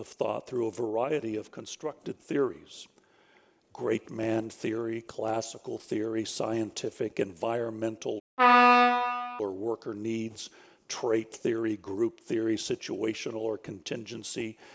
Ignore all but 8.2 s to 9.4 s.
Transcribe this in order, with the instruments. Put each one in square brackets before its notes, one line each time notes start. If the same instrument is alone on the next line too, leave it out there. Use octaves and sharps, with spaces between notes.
[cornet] B3